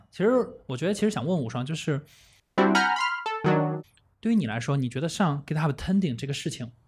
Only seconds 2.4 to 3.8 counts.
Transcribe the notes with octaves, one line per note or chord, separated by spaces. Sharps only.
G3 C4 D4 E4 F#4
F#5 G#5 A#5 B5 F6 G6
B5 C6 F6
A4
D#3 F#3 D4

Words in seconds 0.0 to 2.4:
其实我觉得，其实想问武双，就是